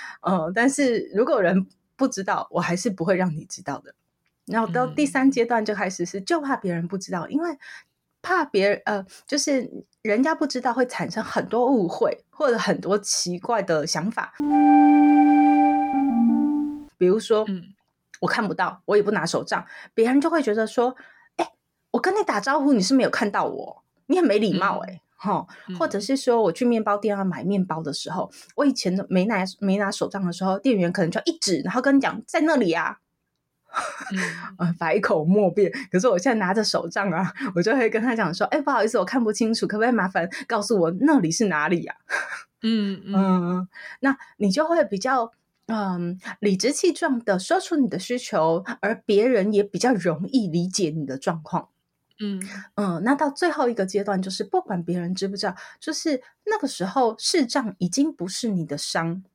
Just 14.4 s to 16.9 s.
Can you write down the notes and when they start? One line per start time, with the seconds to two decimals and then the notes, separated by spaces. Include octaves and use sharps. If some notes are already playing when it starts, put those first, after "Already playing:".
Already playing: D4
14.51 G5
15.93 C#4
16.10 A#3
16.29 D4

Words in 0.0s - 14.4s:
嗯，嗯，但是如果人不知道，我还是不会让你知道的。然后到第三阶段就开始是，就怕别人不知道，因为。怕别人呃，就是人家不知道会产生很多误会，或者很多奇怪的想法。